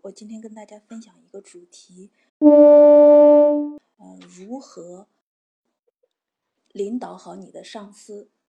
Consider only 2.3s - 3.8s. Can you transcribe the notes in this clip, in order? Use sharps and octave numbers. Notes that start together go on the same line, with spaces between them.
D4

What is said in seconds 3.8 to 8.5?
呃，如何领导好你的上司？